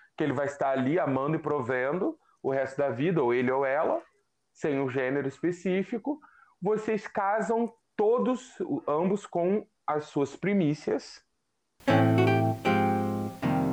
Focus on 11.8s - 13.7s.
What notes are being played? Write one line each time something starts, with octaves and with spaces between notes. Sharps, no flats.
A2 E3 A3 C4 C#4
F#4
G4
G#2 F3 G#3 C4 G4
F2 C3 D#3 G3 A#3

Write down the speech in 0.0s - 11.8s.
que ele vai estar ali amando e provendo o resto da vida, ou ele ou ela, sem um gênero específico. Vocês casam todos, ambos com as suas primícias,